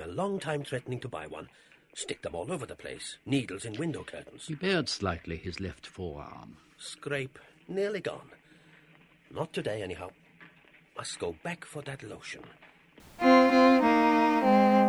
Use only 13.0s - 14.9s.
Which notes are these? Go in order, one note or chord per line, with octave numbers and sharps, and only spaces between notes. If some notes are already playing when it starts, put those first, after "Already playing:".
C4 F4
C4 F4
A#3 D#4
G#3 C4